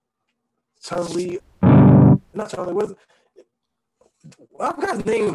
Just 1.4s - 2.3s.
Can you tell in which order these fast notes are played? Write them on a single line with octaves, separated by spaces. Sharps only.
F#2 B2 D3 G3